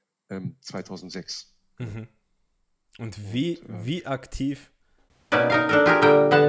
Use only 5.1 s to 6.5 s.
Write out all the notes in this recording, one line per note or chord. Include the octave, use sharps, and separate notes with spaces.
B2 A#3 C#4 D#4 B4 D5
D#4 A#4 F5
D4 A4 A#4
F4 G4 G#4 A#4
A#2 D3 G3 A#4 G5 A#5
D3 B3 F#5 A5